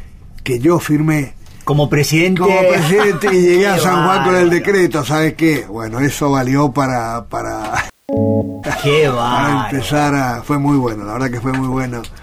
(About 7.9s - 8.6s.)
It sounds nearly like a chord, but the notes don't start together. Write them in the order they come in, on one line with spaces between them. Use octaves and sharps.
C#4 A3 G#2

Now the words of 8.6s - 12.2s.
Qué para empezar a fue muy bueno, la verdad que fue muy bueno,